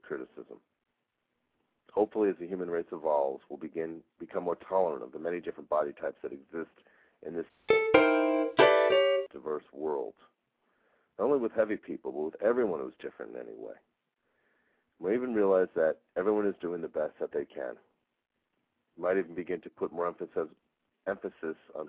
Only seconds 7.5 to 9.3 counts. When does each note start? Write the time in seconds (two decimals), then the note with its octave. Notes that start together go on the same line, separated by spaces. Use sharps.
7.70 A4
7.94 D#4 E4 A#4 C5 G5
8.59 E4 G4 A4 B4 C5 D5
8.90 G4 C#5